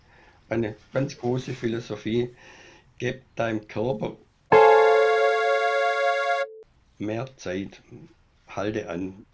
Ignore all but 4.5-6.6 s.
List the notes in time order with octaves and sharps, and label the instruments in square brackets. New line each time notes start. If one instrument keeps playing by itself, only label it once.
[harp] A4 C5 G#5 [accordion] C#5 F5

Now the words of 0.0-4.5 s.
Eine ganz große Philosophie, gebt deinem Körper